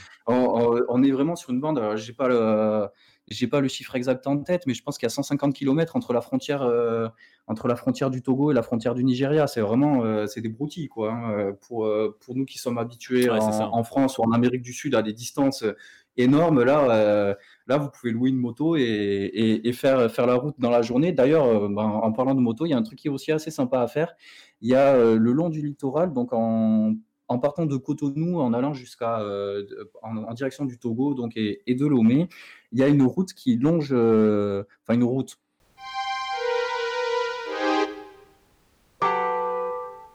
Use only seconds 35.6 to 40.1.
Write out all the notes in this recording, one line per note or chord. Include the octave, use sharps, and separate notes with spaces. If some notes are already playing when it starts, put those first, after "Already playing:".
G5 C6
A#4 B4
D#4 G4 G#4 C5 G5 G#5
F#3 G4 A4 B4 F#5 D6